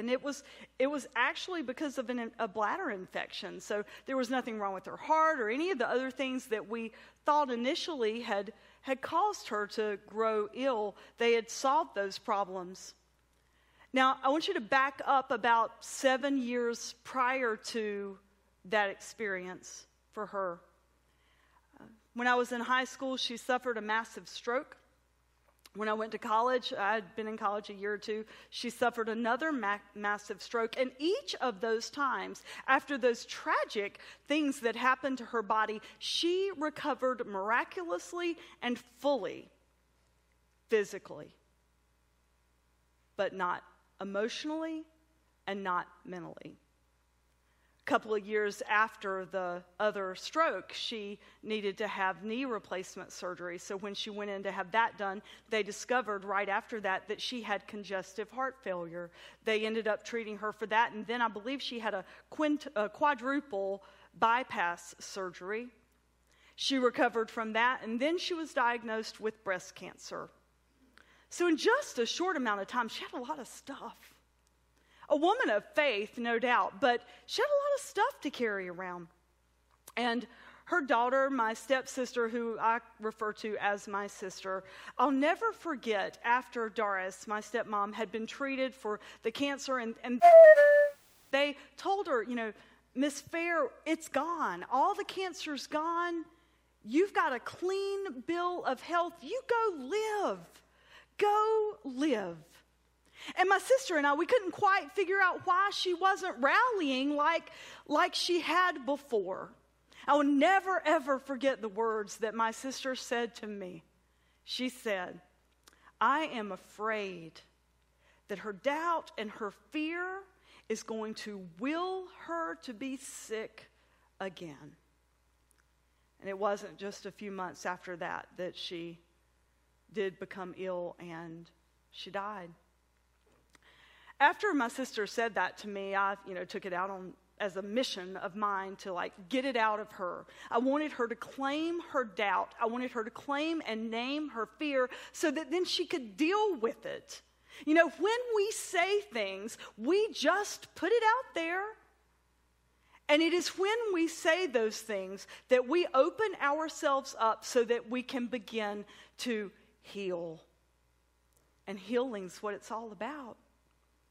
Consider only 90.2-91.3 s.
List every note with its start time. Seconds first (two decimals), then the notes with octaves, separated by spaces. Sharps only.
90.22 F5
90.32 E5
90.44 D#5
90.55 D5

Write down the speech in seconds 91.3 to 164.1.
they told her, you know, Miss Fair, it's gone. All the cancer's gone. You've got a clean bill of health. You go live. Go live. And my sister and I, we couldn't quite figure out why she wasn't rallying like, like she had before. I will never, ever forget the words that my sister said to me. She said, I am afraid that her doubt and her fear is going to will her to be sick again. And it wasn't just a few months after that that she did become ill and she died. After my sister said that to me, I, you know, took it out on as a mission of mine to like get it out of her. I wanted her to claim her doubt. I wanted her to claim and name her fear so that then she could deal with it. You know, when we say things, we just put it out there And it is when we say those things that we open ourselves up so that we can begin to heal. And healing's what it's all about